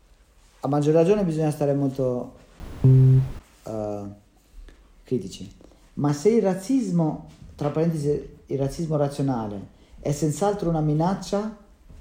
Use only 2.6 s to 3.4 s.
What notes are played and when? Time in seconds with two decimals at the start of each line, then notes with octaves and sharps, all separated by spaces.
2.84 C3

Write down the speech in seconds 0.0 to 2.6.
a maggior ragione bisogna stare molto